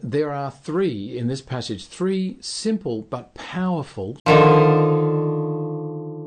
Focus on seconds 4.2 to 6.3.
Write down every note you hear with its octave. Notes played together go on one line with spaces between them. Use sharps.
D3 D#3 F3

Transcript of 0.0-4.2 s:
there are three in this passage, three simple but powerful